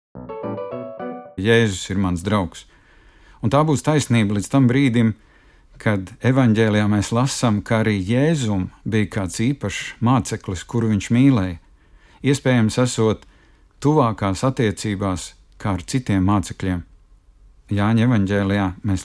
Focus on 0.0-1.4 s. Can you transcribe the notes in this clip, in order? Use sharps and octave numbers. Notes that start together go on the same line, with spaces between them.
B1
A4 C#5
A2 G3 C#4 B4 D5
B4 D5
B2 C#5 E5
F#3 B3 D5 F#5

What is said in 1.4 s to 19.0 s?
Jēzus ir mans draugs. Un tā būs taisnība līdz tam brīdim, kad evanģēlijā mēs lasām, ka arī Jēzum bija kāds īpašs māceklis, kuru viņš mīlēja. Iespējams, esot tuvākās attiecībās kā ar citiem mācekļiem. Jāņa evanģēlijā mēs